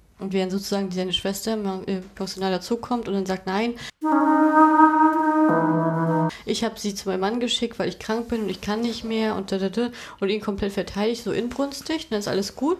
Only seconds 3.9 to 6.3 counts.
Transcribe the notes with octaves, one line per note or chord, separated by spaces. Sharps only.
D#4
C#4
D#4
E4
D#4
E3
E3
E3
D#4